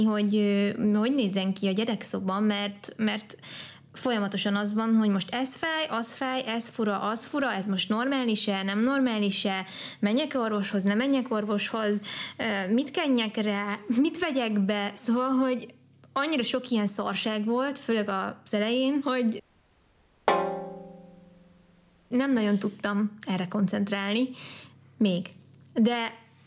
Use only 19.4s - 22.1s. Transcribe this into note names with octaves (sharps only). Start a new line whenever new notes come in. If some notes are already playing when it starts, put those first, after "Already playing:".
F3 G3 C#4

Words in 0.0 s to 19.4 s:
hogy hogy nézzen ki a gyerekszoba, mert, mert folyamatosan az van, hogy most ez fáj, az fáj, ez fura, az fura, ez most normális-e, nem normális-e, menjek orvoshoz, nem menjek orvoshoz, mit kenjek rá, mit vegyek be, szóval, hogy annyira sok ilyen szarság volt, főleg az elején, hogy